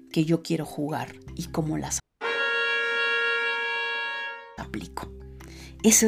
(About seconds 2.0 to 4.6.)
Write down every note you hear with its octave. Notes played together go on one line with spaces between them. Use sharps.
A#4 C#5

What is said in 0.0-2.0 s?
que yo quiero jugar y cómo las